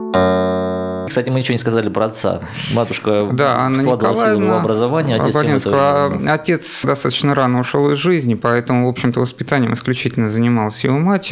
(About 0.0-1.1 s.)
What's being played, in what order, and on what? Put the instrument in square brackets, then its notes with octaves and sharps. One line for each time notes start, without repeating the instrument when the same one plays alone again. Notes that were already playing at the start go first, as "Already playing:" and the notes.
Already playing: [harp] A3 F#4 A4
[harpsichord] F#2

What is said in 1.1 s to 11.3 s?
Кстати, мы ничего не сказали про отца. Матушка да, Анна Николаевна, в образование, отец, этого... отец достаточно рано ушел из жизни, поэтому, в общем-то, воспитанием исключительно занималась его мать.